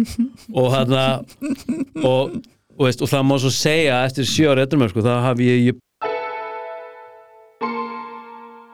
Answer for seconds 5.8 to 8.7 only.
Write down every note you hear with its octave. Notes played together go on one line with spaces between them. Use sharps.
A4 B4 E5 G#5 A5 E6
A#3 A#4 A5 C6 C#7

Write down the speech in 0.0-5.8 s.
Og þarna og, og, veist, og það má svo segja eftir mér sko, þá hafi ég, ég